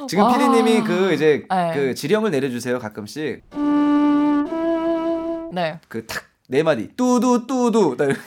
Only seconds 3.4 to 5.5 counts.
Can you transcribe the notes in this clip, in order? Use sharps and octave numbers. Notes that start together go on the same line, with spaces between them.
D4
E4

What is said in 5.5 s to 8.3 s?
네. 그탁 네 마디 뚜두 뚜두.